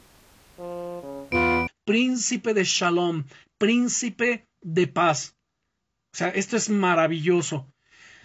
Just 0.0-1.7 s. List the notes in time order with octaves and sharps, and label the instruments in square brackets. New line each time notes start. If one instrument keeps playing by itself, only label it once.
[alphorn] F3
C#3
[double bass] E2 [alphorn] B3 [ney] F4 [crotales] D7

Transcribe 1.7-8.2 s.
príncipe de shalom, príncipe de paz. O sea, esto es maravilloso.